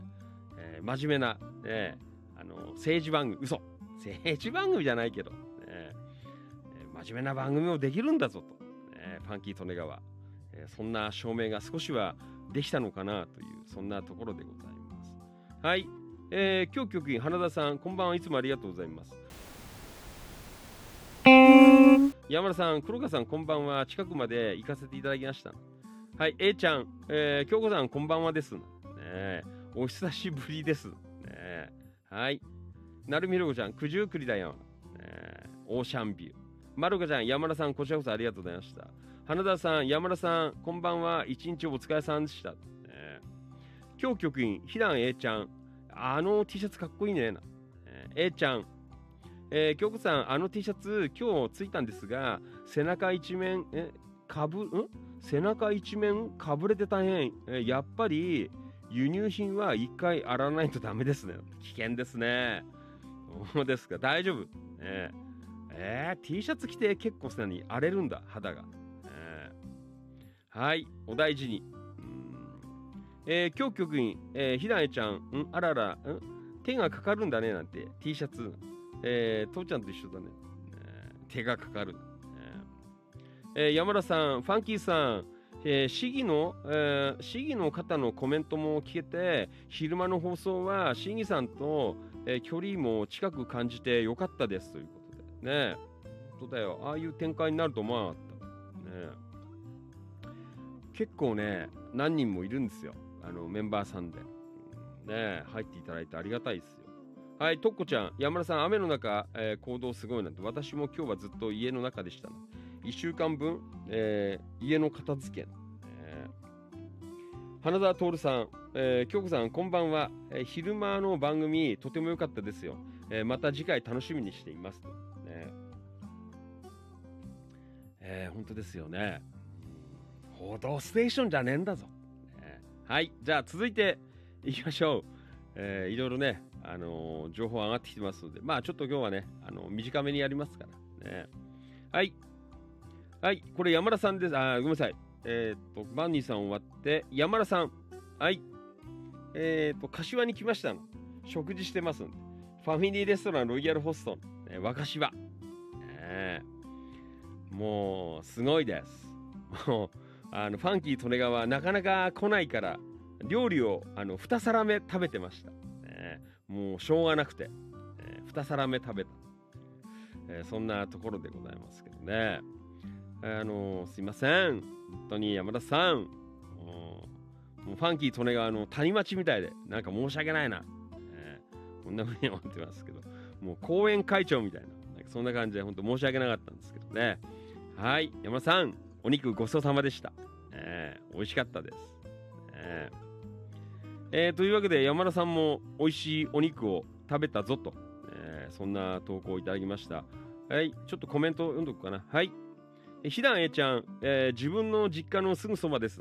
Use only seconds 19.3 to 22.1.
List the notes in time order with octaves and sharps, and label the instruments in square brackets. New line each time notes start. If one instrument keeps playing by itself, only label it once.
[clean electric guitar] C4
[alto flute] C#4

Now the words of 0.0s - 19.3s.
えー真面目な、ね、あの政治番組、嘘政治番組じゃないけど、ねえー真面目な番組をできるんだぞと、ね、ファンキー利根川、えーそんな証明が少しはできたのかなという、そんなところでございます。はい。えー、今日局員、花田さん、こんばんはいつもありがとうございます。